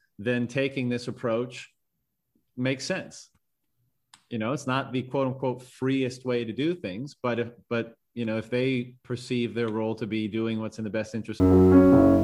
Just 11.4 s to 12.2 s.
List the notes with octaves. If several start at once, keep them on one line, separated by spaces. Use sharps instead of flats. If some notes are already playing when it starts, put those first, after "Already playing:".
Already playing: F#2
F#3
C#4
F#1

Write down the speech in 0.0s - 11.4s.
then taking this approach makes sense. You know, it's not the quote unquote freest way to do things, but if, but you know, if they perceive their role to be doing what's in the best interest